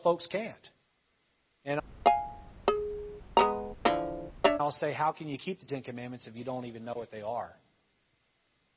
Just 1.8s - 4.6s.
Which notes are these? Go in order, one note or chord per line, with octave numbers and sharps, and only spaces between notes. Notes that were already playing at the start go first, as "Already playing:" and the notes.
F5 G#5
G#4
G#3 B3 A#5
D3 E3 F3
D4 C#5 E5